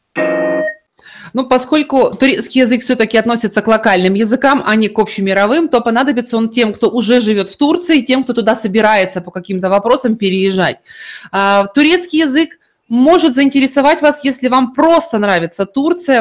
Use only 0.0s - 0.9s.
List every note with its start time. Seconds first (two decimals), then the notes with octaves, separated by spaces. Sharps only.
0.17 F#2 E3 F3 D#5